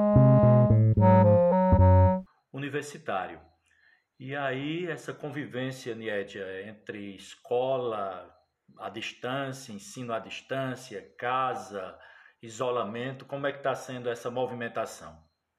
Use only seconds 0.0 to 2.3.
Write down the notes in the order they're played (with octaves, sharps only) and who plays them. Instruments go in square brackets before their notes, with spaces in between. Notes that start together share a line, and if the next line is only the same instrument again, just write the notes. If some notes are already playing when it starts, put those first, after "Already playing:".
Already playing: [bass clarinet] G#3
[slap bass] C3
B2
A2
[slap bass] G#2 [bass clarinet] F#3
[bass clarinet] F3
F#3
[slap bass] F2
[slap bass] F#2 [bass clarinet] F#3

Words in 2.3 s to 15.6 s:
universitário. E aí, essa convivência, Niédia, entre escola à distância, ensino à distância, casa, isolamento, como é que está sendo essa movimentação?